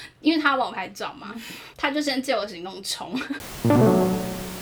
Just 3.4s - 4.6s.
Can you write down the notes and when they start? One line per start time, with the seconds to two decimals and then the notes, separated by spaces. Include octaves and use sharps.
3.65 A#2
3.70 D4
3.76 B2
3.81 A3
3.87 F#3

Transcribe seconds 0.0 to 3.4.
因为他要帮我拍照嘛，他就先借我行动充，